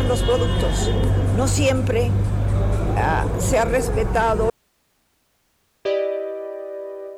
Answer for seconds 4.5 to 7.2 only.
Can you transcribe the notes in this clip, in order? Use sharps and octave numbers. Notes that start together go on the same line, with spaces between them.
E4 G4 B4 D5 D#5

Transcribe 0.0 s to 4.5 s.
los productos. No siempre ah, se ha respetado,